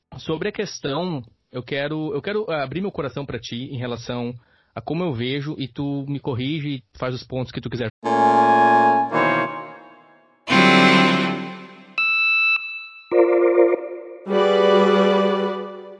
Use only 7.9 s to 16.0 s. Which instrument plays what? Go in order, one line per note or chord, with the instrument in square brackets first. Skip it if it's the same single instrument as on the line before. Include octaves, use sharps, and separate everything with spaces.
[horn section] A#2 A3 C#4 G#5
B2 D#3 E3 A#3 C5 C#5
[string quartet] D3 F#3 G3 C4 E4 F4
[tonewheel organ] E6
F4 A#4 C5 D5
[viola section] G3 F#4 G#4 B4 D5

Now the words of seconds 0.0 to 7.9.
sobre a questão, eu quero, eu quero abrir meu coração para ti em relação a como eu vejo e tu me corrige e faz os pontos que tu quiser